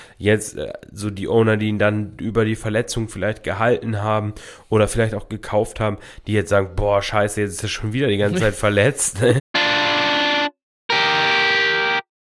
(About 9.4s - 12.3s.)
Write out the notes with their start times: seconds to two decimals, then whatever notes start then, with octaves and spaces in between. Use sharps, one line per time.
9.55 D4 F4
10.90 G4 A#4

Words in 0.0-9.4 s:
jetzt äh, so die Owner, die ihn dann über die Verletzung vielleicht gehalten haben oder vielleicht auch gekauft haben, die jetzt sagen, boah, scheiße, jetzt ist er schon wieder die ganze Zeit verletzt.